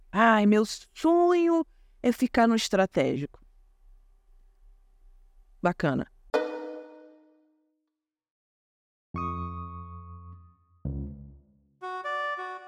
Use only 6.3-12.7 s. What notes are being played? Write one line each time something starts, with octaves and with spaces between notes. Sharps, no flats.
D#4 B4 D#5
F2 C#6 D#6
C#2
F#4
D5
F#4